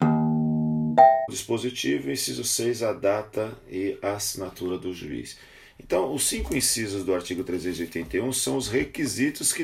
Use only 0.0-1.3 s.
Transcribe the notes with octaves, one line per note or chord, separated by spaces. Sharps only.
D#2
E5 G5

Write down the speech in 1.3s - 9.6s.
dispositivo, inciso 6, a data e a assinatura do juiz. Então, os cinco incisos do artigo 381 são os requisitos que